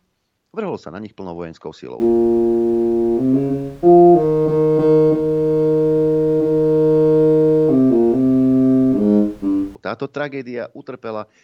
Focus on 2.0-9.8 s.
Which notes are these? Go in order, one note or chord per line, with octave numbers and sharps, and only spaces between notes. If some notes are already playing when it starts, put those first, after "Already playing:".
Already playing: A#2
C3
C#3
C#3
F3
D#3
D#3
D#3
D#3
D#3
C3
A#2
C3
G2
G#2
G2